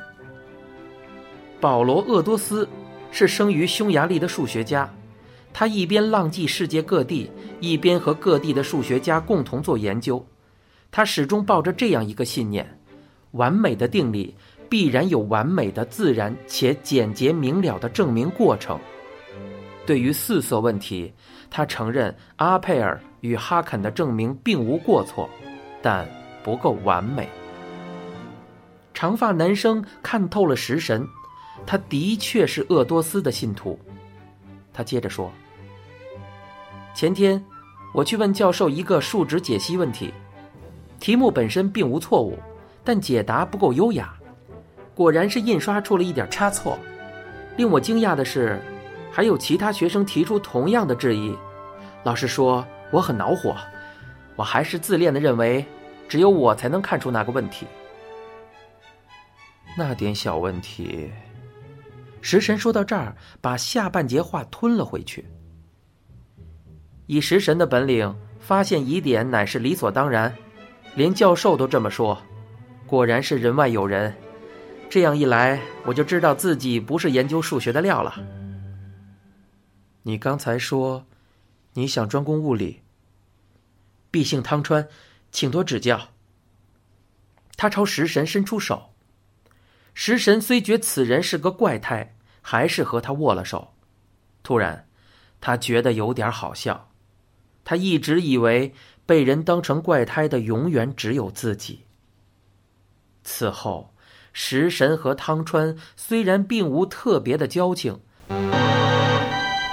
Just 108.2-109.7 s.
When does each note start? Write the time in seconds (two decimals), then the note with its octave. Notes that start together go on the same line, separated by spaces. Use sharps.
108.30 G2
108.52 A2 D3 B3 C#4 G5 A#5
109.31 G5 B5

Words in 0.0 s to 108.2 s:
保罗·鄂多斯是生于匈牙利的数学家，他一边浪迹世界各地，一边和各地的数学家共同做研究。他始终抱着这样一个信念：完美的定理必然有完美的、自然且简洁明了的证明过程。对于四色问题，他承认阿佩尔与哈肯的证明并无过错，但不够完美。长发男生看透了食神。他的确是鄂多斯的信徒，他接着说：“前天，我去问教授一个数值解析问题，题目本身并无错误，但解答不够优雅，果然是印刷出了一点差错。令我惊讶的是，还有其他学生提出同样的质疑。老实说，我很恼火，我还是自恋的认为，只有我才能看出那个问题。那点小问题。”食神说到这儿，把下半截话吞了回去。以食神的本领，发现疑点乃是理所当然，连教授都这么说，果然是人外有人。这样一来，我就知道自己不是研究数学的料了。你刚才说，你想专攻物理。毕姓汤川，请多指教。他朝食神伸出手。食神虽觉此人是个怪胎，还是和他握了手。突然，他觉得有点好笑。他一直以为被人当成怪胎的永远只有自己。此后，食神和汤川虽然并无特别的交情，